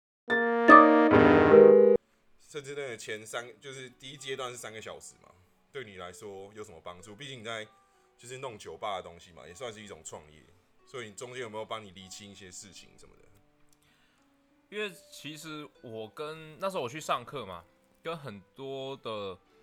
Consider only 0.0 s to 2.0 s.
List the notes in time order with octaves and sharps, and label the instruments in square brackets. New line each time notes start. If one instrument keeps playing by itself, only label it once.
[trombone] A#3 [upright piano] A6
[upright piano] D#4 C#5 D5 [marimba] D6 D#6 A6
[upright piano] E1 G2 B2 [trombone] D#3
[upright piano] G#3 [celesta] G4 A#4 B4